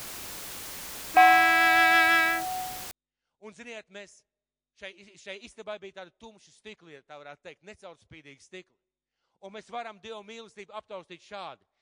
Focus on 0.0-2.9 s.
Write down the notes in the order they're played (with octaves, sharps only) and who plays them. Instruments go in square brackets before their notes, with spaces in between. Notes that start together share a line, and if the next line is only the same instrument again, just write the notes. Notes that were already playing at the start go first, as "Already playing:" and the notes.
[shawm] E4 [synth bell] F#5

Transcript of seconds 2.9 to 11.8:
Un, ziniet, mēs šai, šai istabai bija tāda tumša stikla, tā varētu teikt, necaurspīdīga stikla. Un mēs varam Dievu mīlestību aptaustīt šādi,